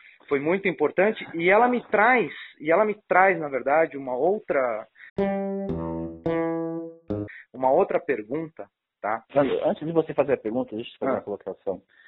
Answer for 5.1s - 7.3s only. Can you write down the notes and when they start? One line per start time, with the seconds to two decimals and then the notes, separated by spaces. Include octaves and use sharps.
5.18 G3
5.69 E2
6.26 E3
7.10 G#2